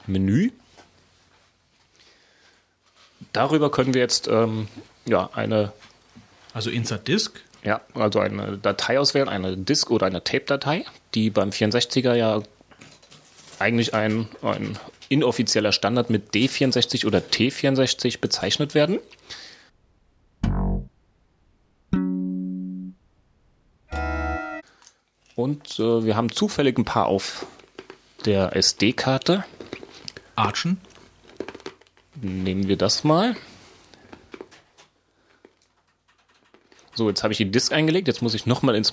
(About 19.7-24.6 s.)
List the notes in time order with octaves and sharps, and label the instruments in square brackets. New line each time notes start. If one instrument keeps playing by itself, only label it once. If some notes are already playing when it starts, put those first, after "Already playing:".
[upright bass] F#1
[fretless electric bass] F#3 C#4
[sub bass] D2 [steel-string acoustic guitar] E3 B3 [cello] D#4 E5 [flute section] F#5 F6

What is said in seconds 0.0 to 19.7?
Menü. Darüber können wir jetzt ähm, ja, eine, also Insert Disk, ja, also eine Datei auswählen, eine Disk- oder eine Tape-Datei, die beim 64er ja eigentlich ein, ein inoffizieller Standard mit D64 oder T64 bezeichnet werden.